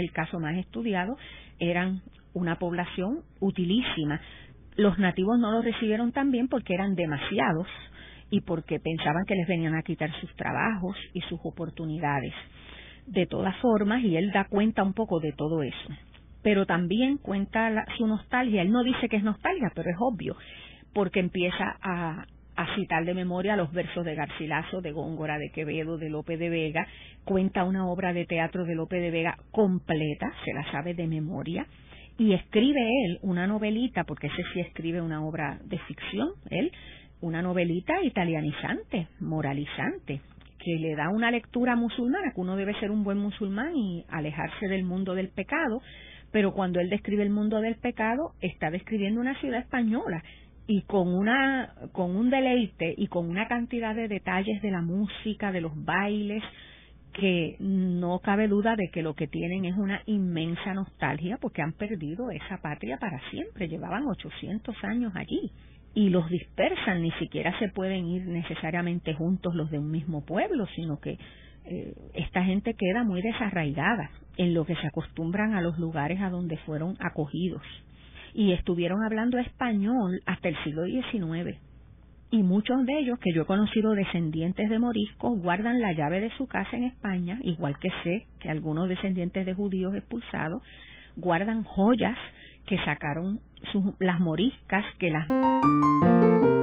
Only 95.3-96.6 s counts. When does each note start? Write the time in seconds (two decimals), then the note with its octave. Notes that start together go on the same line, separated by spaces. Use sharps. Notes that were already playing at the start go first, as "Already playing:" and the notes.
Already playing: C4
95.43 A#5
95.63 D3 D6
95.82 C6
96.02 F3 A#3
96.22 A4
96.41 C3 A#4